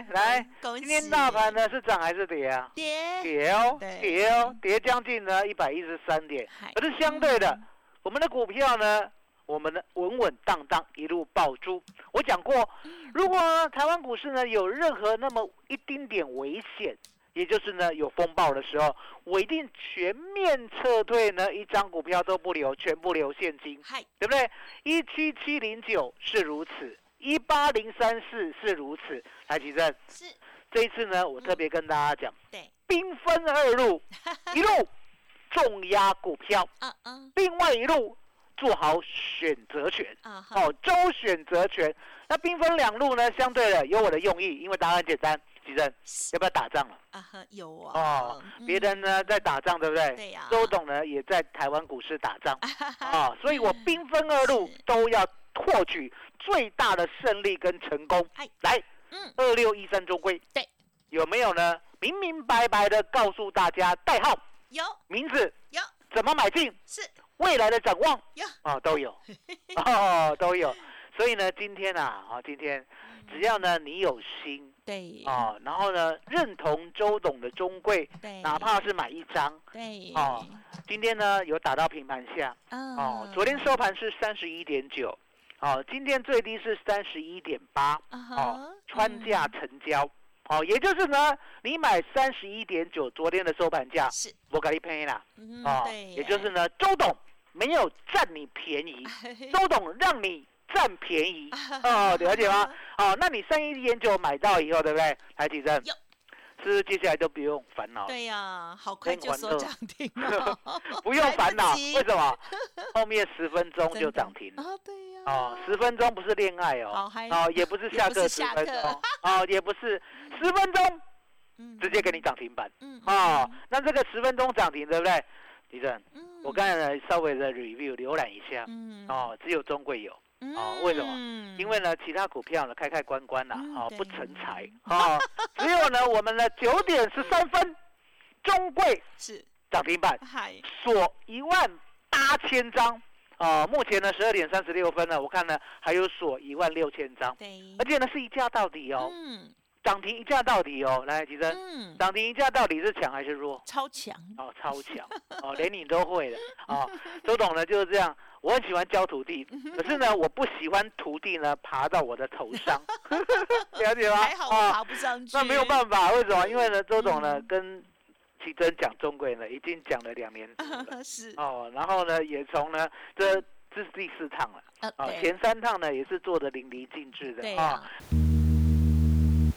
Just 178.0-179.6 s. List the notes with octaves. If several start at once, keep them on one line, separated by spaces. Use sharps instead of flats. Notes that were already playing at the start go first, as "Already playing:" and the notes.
D#2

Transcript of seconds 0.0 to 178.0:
来，今天大盘呢是涨还是跌啊？跌，跌哦，跌哦，跌将近呢一百一十三点。可是相对的，我们的股票呢？我们呢稳稳当当一路爆珠。我讲过，如果台湾股市呢有任何那么一丁点危险，也就是呢有风暴的时候，我一定全面撤退呢，一张股票都不留，全部留现金，对不对？一七七零九是如此，一八零三四是如此。台积电是这一次呢，我特别跟大家讲，对，兵分二路，一路重压股票，嗯嗯，另外一路。做好选择权啊，好周选择权。那兵分两路呢？相对的有我的用意，因为答案简单。吉正要不要打仗了？啊有啊。哦，别人呢在打仗，对不对？对呀。周董呢也在台湾股市打仗啊，所以我兵分二路都要获取最大的胜利跟成功。来，嗯，二六一三中规，对，有没有呢？明明白白的告诉大家代号有，名字有，怎么买进是。未来的展望？呀，啊都有，哦都有，所以呢，今天啊，啊今天，只要呢你有心，对，啊，然后呢认同周董的中贵，对，哪怕是买一张，对，哦，今天呢有打到平盘下，哦，昨天收盘是三十一点九，哦，今天最低是三十一点八，哦，穿价成交，哦，也就是呢，你买三十一点九，昨天的收盘价是我给你便宜了，哦，也就是呢，周董没有占你便宜，周董让你。占便宜哦，了解吗？哦，那你三一点九买到以后，对不对？台积证，是接下来都不用烦恼？对呀，好快就说涨 停不用烦恼，为什么？后面十分钟就涨停哦，对呀，哦，十分钟不是恋爱哦，哦，也不是下课十分钟，哦，也不是十分钟，直接给你涨停板，嗯，哦，那这个十分钟涨停，对不对？李正，我刚才稍微的 review 浏览一下，嗯，哦，只有中贵有。哦，为什么？因为呢，其他股票呢开开关关呐，哦，不成才， 哦，只有呢，我们的九点十三分，中贵是。涨停板，锁一万八千张，哦，目前呢十二点三十六分呢，我看呢还有锁一万六千张，对，而且呢是一价到底哦。涨停一价到底哦，来，吉珍，嗯，涨停一价到底是强还是弱？超强哦，超强哦，连你都会的哦。周董呢就是这样，我很喜欢教徒弟，可是呢，我不喜欢徒弟呢爬到我的头上，了解吗？还好爬不上去。那没有办法，为什么？因为呢，周董呢跟奇珍讲中贵呢，已经讲了两年 了，是。哦，然后呢也从呢这。这是第四趟了，啊，前三趟呢也是做的淋漓尽致的啊。